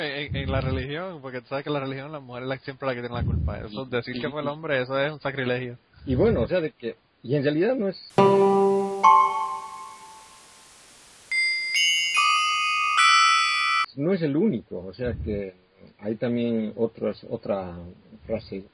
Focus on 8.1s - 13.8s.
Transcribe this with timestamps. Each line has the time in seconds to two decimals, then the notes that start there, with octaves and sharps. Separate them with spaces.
8.18 G3
9.03 G5 A5 C6 C#6
11.32 C7
11.75 C#7 F7 F#7
12.14 D6 D#6 C#7 D#7
12.97 E6 F#6 B6 D7